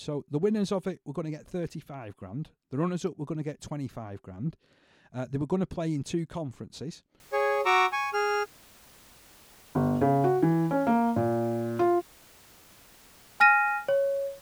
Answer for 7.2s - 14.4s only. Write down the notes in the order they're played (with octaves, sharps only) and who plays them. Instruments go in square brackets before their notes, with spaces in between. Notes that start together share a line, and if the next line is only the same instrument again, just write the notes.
[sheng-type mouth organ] G#4 C#5
F#4 A#5 C#6 D6 E6
G#5 C#6
G#4 F6
[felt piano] G1
C#3
F#4
E3
C#4
A#3
A#2
F4
[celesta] G#5 F6 A#6 D#7
C#5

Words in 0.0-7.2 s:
So the winners of it were going to get 35 grand, the runners up were going to get 25 grand. Uh, they were going to play in two conferences.